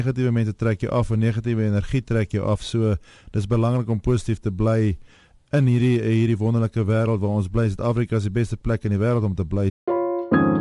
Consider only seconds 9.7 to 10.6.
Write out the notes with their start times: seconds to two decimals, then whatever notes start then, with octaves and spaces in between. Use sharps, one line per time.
9.87 F4 C#5 B5
10.31 F2 G#2 D#3 C#4 D#6 G#6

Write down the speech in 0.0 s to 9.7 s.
Negatiewe mense trek jou af en negatiewe energie trek jou af. So dis belangrik om positief te bly in hierdie hierdie wonderlike wêreld waar ons bly. Suid-Afrika is die beste plek in die wêreld om te bly.